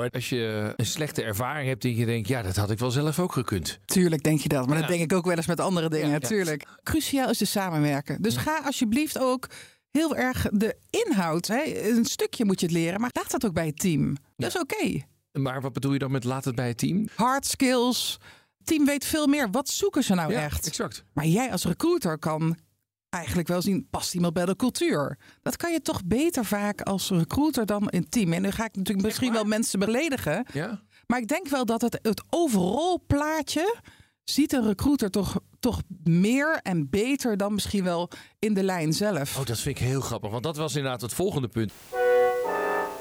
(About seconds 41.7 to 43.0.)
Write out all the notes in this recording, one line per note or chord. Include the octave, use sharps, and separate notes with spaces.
F#4 B4
C2 F#2 D#4 G4 G#4 A5